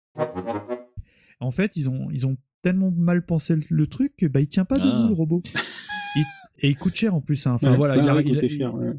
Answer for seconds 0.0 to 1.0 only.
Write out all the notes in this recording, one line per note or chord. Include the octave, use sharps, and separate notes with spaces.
B2 D#3
F#2
A#2
G#2
B2